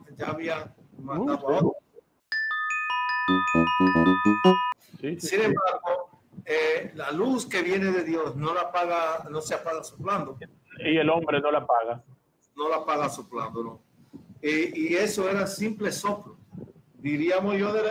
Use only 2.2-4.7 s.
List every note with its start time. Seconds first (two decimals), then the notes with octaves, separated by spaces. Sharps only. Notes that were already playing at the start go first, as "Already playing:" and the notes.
2.32 A6
2.51 D#6
2.70 D#7
2.90 B5
3.09 A6
3.28 F#2 D#6
3.48 D#7
3.54 E2
3.67 B5
3.80 F#2
3.87 A6
3.94 E2
4.06 F#2 D#6
4.25 G#2 D#7
4.44 F#3 B5